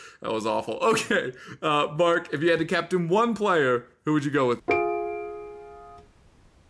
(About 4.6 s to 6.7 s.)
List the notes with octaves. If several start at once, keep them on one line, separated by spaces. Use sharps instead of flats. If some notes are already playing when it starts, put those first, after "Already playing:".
F4 G#4 D7